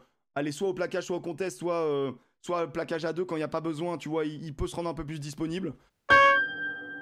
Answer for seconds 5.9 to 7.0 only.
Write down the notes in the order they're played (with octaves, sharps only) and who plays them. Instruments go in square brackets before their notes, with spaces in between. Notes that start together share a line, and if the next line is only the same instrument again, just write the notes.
[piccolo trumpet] C#5 [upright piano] G6